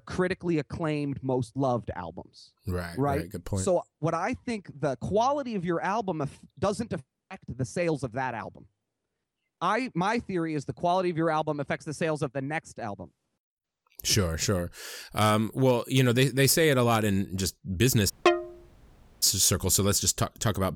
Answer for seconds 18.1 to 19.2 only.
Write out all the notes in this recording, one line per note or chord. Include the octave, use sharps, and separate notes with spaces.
F4 D#5